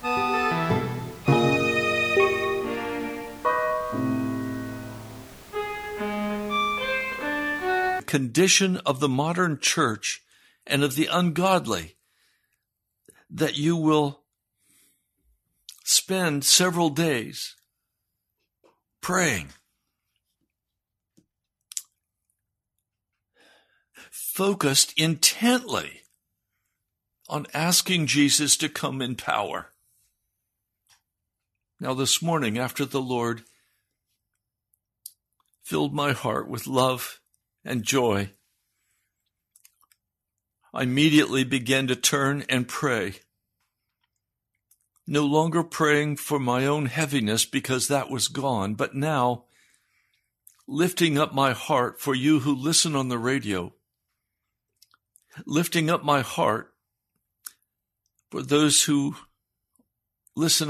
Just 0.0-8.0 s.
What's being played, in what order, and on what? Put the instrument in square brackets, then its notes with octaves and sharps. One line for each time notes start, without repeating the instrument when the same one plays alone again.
[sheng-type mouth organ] B3 A5 D#6
[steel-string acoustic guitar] G4
[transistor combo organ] A4
E3
[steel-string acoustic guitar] G2 B2 A4
[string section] F#2 D#5 D#6 [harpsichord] A#2 [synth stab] C#3 G#4
[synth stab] G4 C#6
[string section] A#3 D4
[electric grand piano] B4 D#5 [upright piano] B5 D6 G6 [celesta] C#6
[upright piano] A2 C3
[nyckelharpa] G#4
G#3
D6
C5
D4
F#4